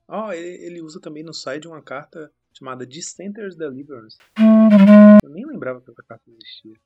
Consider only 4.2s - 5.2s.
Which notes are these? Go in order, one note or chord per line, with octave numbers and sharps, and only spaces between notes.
A3
G#3
G3
G#3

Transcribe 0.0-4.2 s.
Ó, ele, ele usa também no site uma carta chamada Dissenter's Deliverance.